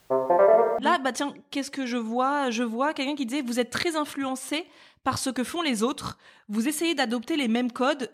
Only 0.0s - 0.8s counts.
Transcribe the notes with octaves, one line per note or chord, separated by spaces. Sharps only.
C3
F3
G3
A3
A#3